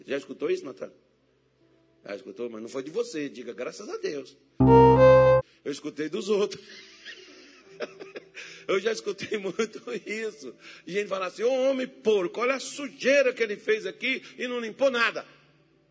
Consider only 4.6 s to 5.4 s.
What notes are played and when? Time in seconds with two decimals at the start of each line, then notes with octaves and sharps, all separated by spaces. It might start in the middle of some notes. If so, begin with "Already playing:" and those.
Already playing: C2 C3
4.68 A#4
4.98 C5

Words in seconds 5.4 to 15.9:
Eu escutei dos outros. Eu já escutei muito isso. E gente fala assim: Ô homem porco, olha a sujeira que ele fez aqui e não limpou nada.